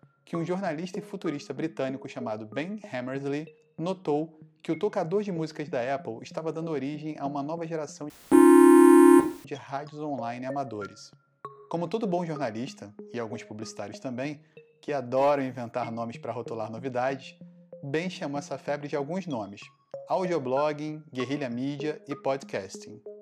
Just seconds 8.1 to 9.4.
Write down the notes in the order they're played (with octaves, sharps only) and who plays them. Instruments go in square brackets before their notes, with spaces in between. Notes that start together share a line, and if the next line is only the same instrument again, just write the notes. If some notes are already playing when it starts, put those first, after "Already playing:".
[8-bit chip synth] C#4 D#4 F4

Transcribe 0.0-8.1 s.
que um jornalista e futurista britânico chamado Ben Hammersley notou que o tocador de músicas da Apple estava dando origem a uma nova geração